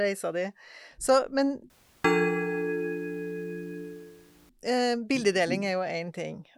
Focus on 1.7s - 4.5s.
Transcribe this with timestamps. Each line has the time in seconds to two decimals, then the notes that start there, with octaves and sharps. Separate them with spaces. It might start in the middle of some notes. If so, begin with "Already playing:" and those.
2.04 F3 D4 F4 A4 G#6 D#7